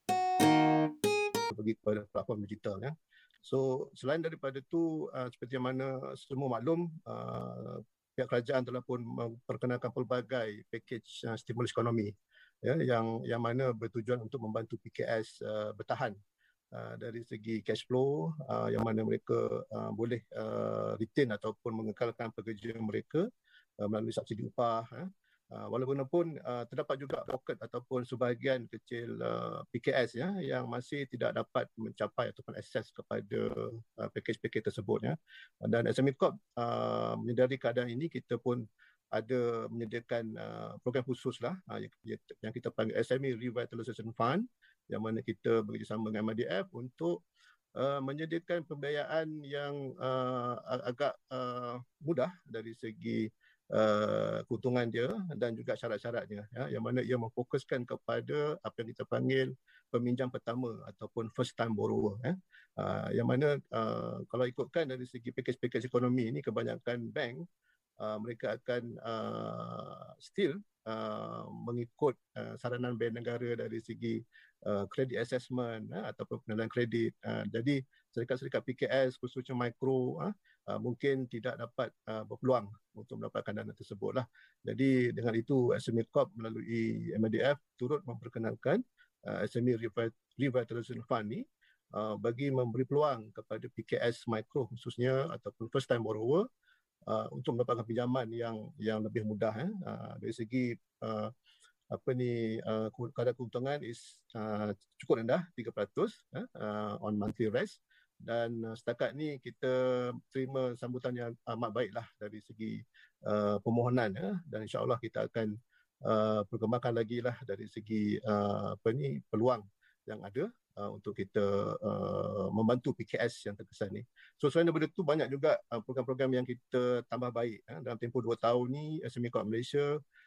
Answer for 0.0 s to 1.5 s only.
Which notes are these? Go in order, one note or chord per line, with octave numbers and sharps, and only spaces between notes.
F#4
D#3 A#3 D#4
G#4
A#4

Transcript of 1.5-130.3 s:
pergi kepada platform digital ya. So selain daripada tu uh, seperti yang mana semua maklum uh, pihak kerajaan telah pun memperkenalkan pelbagai package uh, stimulus ekonomi ya yang yang mana bertujuan untuk membantu PKS uh, bertahan uh, dari segi cash flow uh, yang mana mereka uh, boleh uh, retain ataupun mengekalkan pekerja mereka uh, melalui subsidi upah uh, Uh, walaupun uh, terdapat juga pocket ataupun sebahagian kecil uh, PKS ya yang masih tidak dapat mencapai ataupun akses kepada uh, package-package tersebut ya. Dan SME Corp uh, menyedari keadaan ini kita pun ada menyediakan uh, program khusus lah uh, yang, yang kita panggil SME Revitalization Fund yang mana kita bekerjasama dengan MDF untuk uh, menyediakan pembiayaan yang uh, agak uh, mudah dari segi uh, keuntungan dia dan juga syarat-syaratnya ya, yang mana ia memfokuskan kepada apa yang kita panggil peminjam pertama ataupun first time borrower ya. Uh, yang mana uh, kalau ikutkan dari segi package-package ekonomi ini kebanyakan bank uh, mereka akan uh, still uh, mengikut uh, saranan bank negara dari segi Uh, credit assessment uh, ataupun penilaian kredit. Uh, jadi syarikat-syarikat PKS khususnya mikro uh, uh, mungkin tidak dapat uh, berpeluang untuk mendapatkan dana tersebut lah. Jadi dengan itu SME Corp melalui MDF turut memperkenalkan uh, SME Revitalization Fund ni uh, bagi memberi peluang kepada PKS mikro khususnya ataupun first time borrower uh, untuk mendapatkan pinjaman yang yang lebih mudah eh. uh, dari segi uh, apa ni uh, kadar keuntungan is uh, cukup rendah 3% uh, uh, on monthly rest. Dan uh, setakat ni kita terima sambutan yang amat baiklah dari segi uh, permohonan ya dan insyaallah kita akan uh, perkembangkan lagi lah dari segi uh, apa ni peluang yang ada uh, untuk kita uh, membantu PKS yang terkesan ni. So selain daripada itu banyak juga uh, program-program yang kita tambah baik uh, dalam tempoh 2 tahun ni SME Corp Malaysia